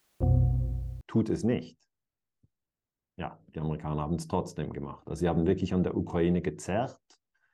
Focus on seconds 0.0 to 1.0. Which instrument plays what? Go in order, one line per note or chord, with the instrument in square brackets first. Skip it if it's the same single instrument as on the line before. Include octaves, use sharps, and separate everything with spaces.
[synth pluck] A#1 F2 B2